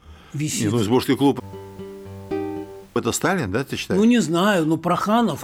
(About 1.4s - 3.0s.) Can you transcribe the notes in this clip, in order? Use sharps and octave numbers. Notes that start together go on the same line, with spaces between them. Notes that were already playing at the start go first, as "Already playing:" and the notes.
Already playing: G2
G3
G3
G2
G2 D#4 G4
G3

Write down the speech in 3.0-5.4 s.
это Сталин, да, ты считаешь? Ну, не знаю, но Проханов…